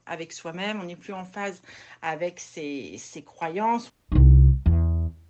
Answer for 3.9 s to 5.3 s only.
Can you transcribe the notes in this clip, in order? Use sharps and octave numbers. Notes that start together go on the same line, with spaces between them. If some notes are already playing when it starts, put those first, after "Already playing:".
C2 D#4
E2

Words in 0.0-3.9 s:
avec soi-même, on n'est plus en phase avec ses, croyances,